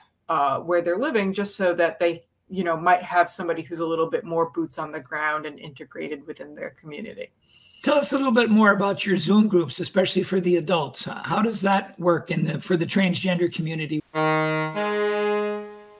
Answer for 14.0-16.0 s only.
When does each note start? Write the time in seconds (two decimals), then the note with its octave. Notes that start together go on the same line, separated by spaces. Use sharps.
14.15 D#3
14.75 G#3